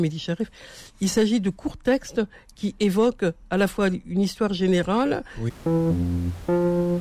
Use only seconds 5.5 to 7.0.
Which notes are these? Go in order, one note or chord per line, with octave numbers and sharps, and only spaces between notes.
E3
F2
F3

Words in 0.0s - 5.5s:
Mehdi Sharif. Il s'agit de courts textes qui évoquent à la fois une histoire générale